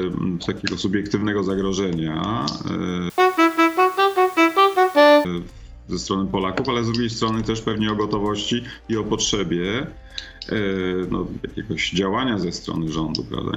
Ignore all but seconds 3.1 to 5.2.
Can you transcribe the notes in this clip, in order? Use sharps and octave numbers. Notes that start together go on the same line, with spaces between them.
F#4
E4
E4
F#4
G4
F#4
E4
G4
F#4
D4